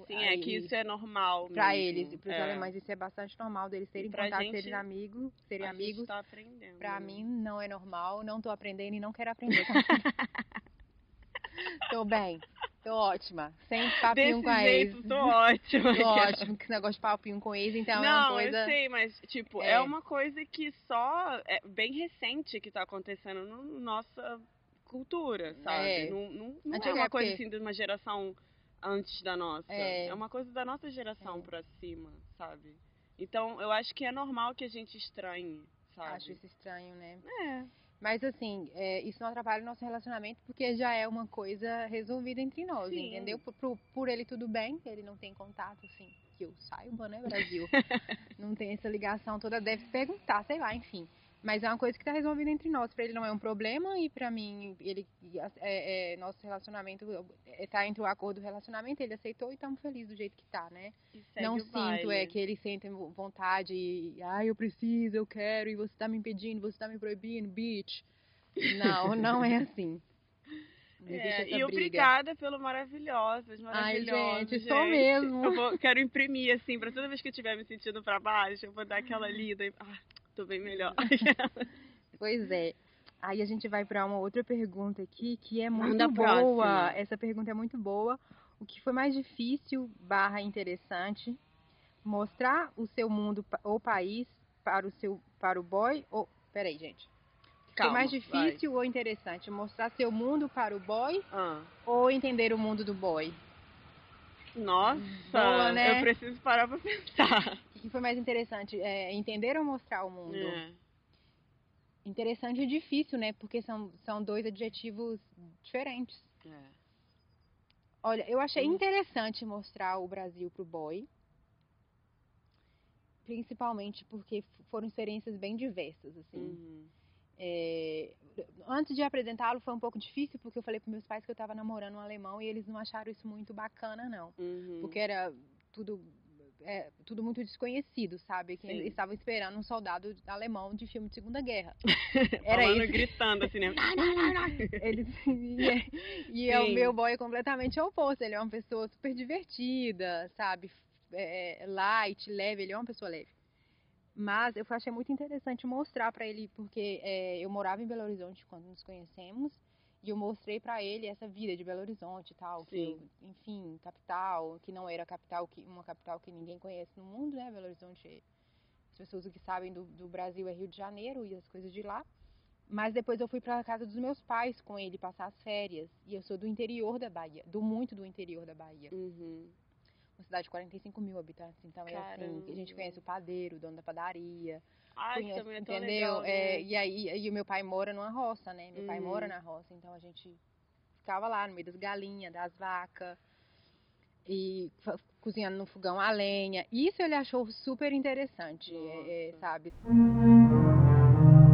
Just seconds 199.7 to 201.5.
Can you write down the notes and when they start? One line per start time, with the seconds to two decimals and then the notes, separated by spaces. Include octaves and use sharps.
199.83 C2 C3 A#3
200.15 A#3
200.47 F2 C3 D#3
200.80 D3
201.12 C2 C3 D#3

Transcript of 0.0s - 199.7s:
Ah, sim, é Aí- que isso é normal. Pra mesmo. eles e pros é. alemães isso é bastante normal deles terem contato, gente- serem amigos, serem A gente amigos. tá aprendendo. Pra né? mim não é normal, não tô aprendendo e não quero aprender. tô bem, tô ótima. Sem papinho Desse com a jeito, ex. tô ótima. Tô ótimo, que esse negócio de papinho com ex, então é uma não, coisa. eu sei, mas, tipo, é. É. uma coisa que só é bem recente que tá acontecendo na nossa cultura, sabe? É. Não, não, não é uma coisa assim de uma geração antes da nossa. É. É, uma coisa da nossa geração É. pra cima, sabe? Então, eu acho que é normal que a gente estranhe, sabe? Acho isso estranho, né? É. Mas assim, é, isso não atrapalha o nosso relacionamento porque já é uma coisa resolvida entre nós, Sim. entendeu? Por, por, por ele tudo bem, ele não tem contato, assim, que eu saiba, né, Brasil? não tem essa ligação toda, deve perguntar, sei lá, enfim. Mas é uma coisa que tá resolvida entre nós. Pra ele não é um problema e pra mim, ele, é, é, nosso relacionamento é, tá entre o acordo do relacionamento, ele aceitou e estamos felizes do jeito que tá, né? Não sinto baile. é que ele sente vontade e, ah, eu preciso, eu quero, e você tá me impedindo, você tá me proibindo, bitch. Não, não é assim. É, e briga. obrigada pelo maravilhosas, Ai, maravilhosos. gente, sou mesmo. Eu vou, quero imprimir, assim, pra toda vez que eu estiver me sentindo pra baixo, eu vou dar aquela lida e. Ah, tô bem melhor. Pois é. Aí a gente vai para uma outra pergunta aqui, que é muito Manda boa. próxima. Essa pergunta é muito boa. O que foi mais difícil barra interessante? Mostrar o seu mundo ou país para o seu para o boy ou peraí, gente. Que foi Calma, mais difícil ou interessante? Mostrar seu mundo para o boy Ah. ou entender o mundo do boy? Nossa, Boa, né? eu preciso parar pra pensar. O que foi mais interessante? É entender ou mostrar o mundo? É. Interessante e difícil, né? Porque são, são dois adjetivos diferentes. É. Olha, eu achei interessante mostrar o Brasil pro boy. Principalmente porque foram experiências bem diversas, assim. Uhum. É, antes de apresentá-lo foi um pouco difícil, porque eu falei para meus pais que eu estava namorando um alemão e eles não acharam isso muito bacana, não. Uhum. Porque era tudo, é, tudo muito desconhecido, sabe? Que eles estavam esperando um soldado alemão de filme de Segunda Guerra. Era Falando, isso. gritando assim, né? Eles, e é, e é o meu boy é completamente oposto. Ele é uma pessoa super divertida, sabe? É, light, leve. Ele é uma pessoa leve. Mas eu achei muito interessante mostrar pra ele, porque é, eu morava em Belo Horizonte quando nos conhecemos. E eu mostrei pra ele essa vida de Belo Horizonte e tal. Que Sim. eu, enfim, capital, que não era capital, que, uma capital que ninguém conhece no mundo, né? Belo Horizonte, as pessoas que sabem do, do Brasil é Rio de Janeiro e as coisas de lá. Mas depois eu fui pra casa dos meus pais com ele passar as férias. E eu sou do interior da Bahia, do muito do interior da Bahia. Uhum. Uma cidade de 45 mil habitantes. Então é assim, Caramba. a gente conhece o padeiro, o dono da padaria. Ai, que conhece, também é tão entendeu? legal, É, né? e aí e o meu pai mora numa roça, né? Meu pai Uhum. mora na roça, então a gente ficava lá no meio das galinhas, das vacas. E cozinhando no fogão a lenha. Isso ele achou super interessante, é, é, sabe?